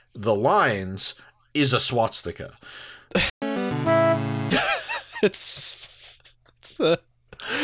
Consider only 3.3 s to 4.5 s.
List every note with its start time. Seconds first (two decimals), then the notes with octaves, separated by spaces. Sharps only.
3.42 A3 C#4
3.56 G3 B3
3.71 B2 D3
3.86 A2 C#3 E4